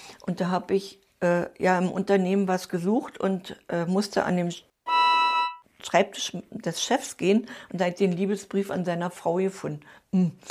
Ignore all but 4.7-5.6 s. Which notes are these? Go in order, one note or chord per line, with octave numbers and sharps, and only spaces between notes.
B5 E6